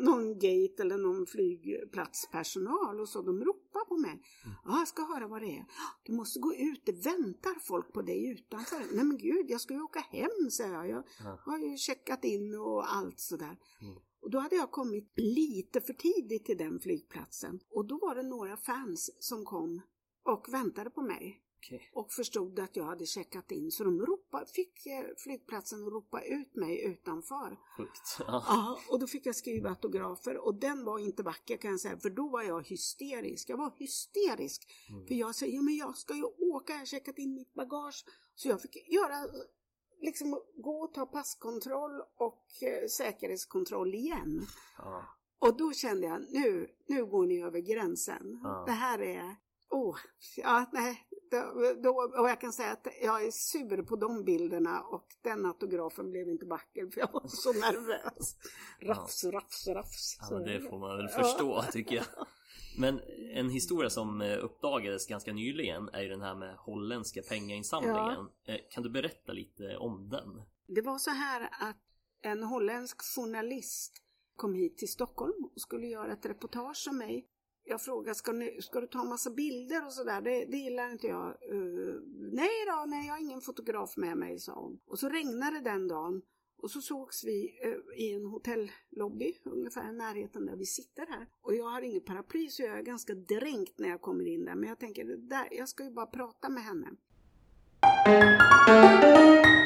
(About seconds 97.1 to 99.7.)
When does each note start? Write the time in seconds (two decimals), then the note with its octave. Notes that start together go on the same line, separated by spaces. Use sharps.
97.83 G5
98.06 G#3
98.21 G#6
98.40 F6
98.51 C#6
98.67 A3
98.83 G4
99.02 D4
99.15 D#4
99.44 A#6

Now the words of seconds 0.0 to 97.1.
någon gate eller någon flygplatspersonal och så de ropade på mig. Ja, jag ska höra vad det är. Du måste gå ut, det väntar folk på dig utanför. Nej men gud, jag ska ju åka hem, säger jag. Jag Ja. har ju checkat in och allt sådär. Och då hade jag kommit lite för tidigt till den flygplatsen. Och då var det några fans som kom och väntade på mig Okej. och förstod att jag hade checkat in. Så de ropade, fick eh, flygplatsen att ropa ut mig utanför. Sjukt. Ja. Ja, och då fick jag skriva autografer och den var inte vacker kan jag säga, för då var jag hysterisk. Jag var hysterisk. För jag sa, ja men jag ska ju åka, jag har checkat in mitt bagage. Så jag fick göra, liksom gå och ta passkontroll och eh, säkerhetskontroll igen. Ja. Och då kände jag, nu, nu går ni över gränsen. Ja. Det här är, åh, ja nej. Då, och jag kan säga att jag är sur på de bilderna och den autografen blev inte vacker för jag var så nervös. Rafs, rafs, rafs. Ja, men det får man väl förstå tycker jag. Men en historia som eh, uppdagades ganska nyligen är ju den här med holländska pengainsamlingen. Eh, Kan du berätta lite om den? Det var så här att en holländsk journalist kom hit till Stockholm och skulle göra ett reportage om mig jag frågade, ska, ni, ska du ta massa bilder och sådär? Det, det gillar inte jag. Uh, nej då, nej jag har ingen fotograf med mig, sa hon. Och så regnade det den dagen. Och så sågs vi uh, i en hotellobby, ungefär i närheten där vi sitter här. Och jag har ingen paraply så jag är ganska dränkt när jag kommer in där. Men jag tänker, där, jag ska ju bara prata med henne.